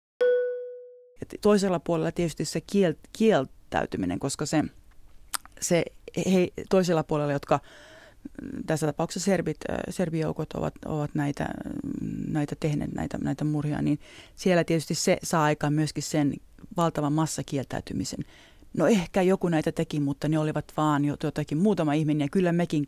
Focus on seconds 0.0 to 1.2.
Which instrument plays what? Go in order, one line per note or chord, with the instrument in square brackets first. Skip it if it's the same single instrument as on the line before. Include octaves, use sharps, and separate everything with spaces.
[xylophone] B4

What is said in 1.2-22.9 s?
Et toisella puolella tietysti se kiel, kieltäytyminen, koska se, se he, toisella puolella, jotka tässä tapauksessa serbit, serbijoukot ovat, ovat näitä, näitä tehneet, näitä, näitä murhia, niin siellä tietysti se saa aikaan myöskin sen valtavan massakieltäytymisen. No ehkä joku näitä teki, mutta ne olivat vaan jotakin muutama ihminen ja kyllä mekin